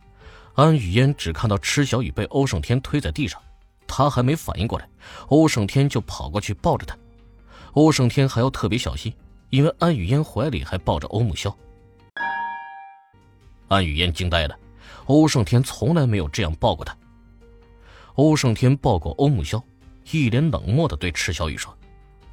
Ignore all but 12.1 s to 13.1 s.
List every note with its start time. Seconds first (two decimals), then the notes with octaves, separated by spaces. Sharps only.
12.17 G#6
12.20 A#5
12.23 G5